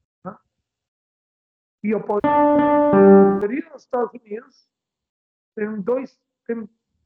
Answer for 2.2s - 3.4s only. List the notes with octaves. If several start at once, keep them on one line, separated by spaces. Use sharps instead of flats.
D4
D4
G3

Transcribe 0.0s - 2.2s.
Né? E